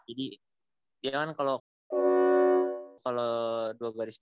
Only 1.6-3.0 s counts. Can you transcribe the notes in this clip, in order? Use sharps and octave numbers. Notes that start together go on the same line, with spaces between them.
C#4 F#4 B4 D5